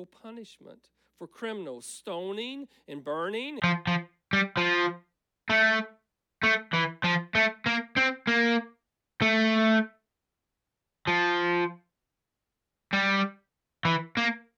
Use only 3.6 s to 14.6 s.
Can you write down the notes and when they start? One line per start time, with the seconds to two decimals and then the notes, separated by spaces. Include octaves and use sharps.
3.64 F3
3.87 F3
4.33 G3
4.57 F3
5.50 A3
6.43 A3
6.73 E3
7.04 F3
7.35 A3
7.67 A#3
7.98 C4
8.28 A#3
9.22 A3
11.08 F3
12.93 G3
13.85 E3
14.17 A#3